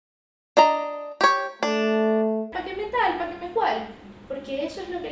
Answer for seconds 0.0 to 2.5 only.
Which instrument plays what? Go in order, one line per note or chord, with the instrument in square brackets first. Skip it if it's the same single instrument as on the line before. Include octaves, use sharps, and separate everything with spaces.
[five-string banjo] D4 D#5 A#5
G4 C#5
[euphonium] A3 [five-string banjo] D4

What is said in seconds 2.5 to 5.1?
para que me tal, para que me cual? Porque eso es lo que